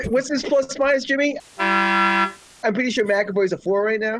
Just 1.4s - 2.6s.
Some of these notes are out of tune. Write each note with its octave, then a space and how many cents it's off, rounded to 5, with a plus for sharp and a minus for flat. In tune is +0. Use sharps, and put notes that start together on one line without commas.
G3 -20 E4 +45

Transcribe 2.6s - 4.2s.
I'm pretty sure McAvoy's a four right now.